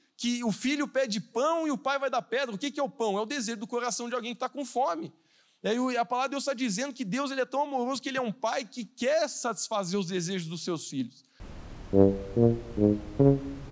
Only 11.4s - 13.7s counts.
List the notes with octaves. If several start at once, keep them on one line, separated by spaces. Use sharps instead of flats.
G2
A#2
G#2
C#3